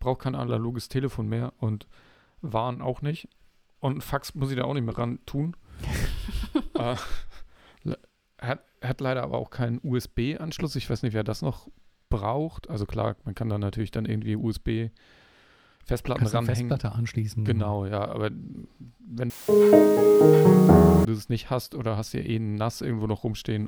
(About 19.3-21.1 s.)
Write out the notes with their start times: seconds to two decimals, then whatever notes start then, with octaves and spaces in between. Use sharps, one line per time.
19.48 G#3
19.73 D#4
19.97 G#4
20.21 D#3
20.45 F#3
20.69 E2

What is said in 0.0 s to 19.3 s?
brauche kein analoges Telefon mehr und Waren auch nicht. Und Fax muss ich da auch nicht mehr ran tun. äh, hat, hat leider aber auch keinen USB-Anschluss. Ich weiß nicht, wer das noch braucht. Also klar, man kann da natürlich dann irgendwie USB Festplatten Kannst ranhängen. Festplatte anschließen. Genau, ja, aber wenn